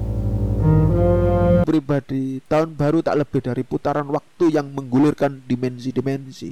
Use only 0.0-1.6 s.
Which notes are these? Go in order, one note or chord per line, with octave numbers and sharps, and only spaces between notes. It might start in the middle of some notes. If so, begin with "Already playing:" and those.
Already playing: A1 G2
D#3
F3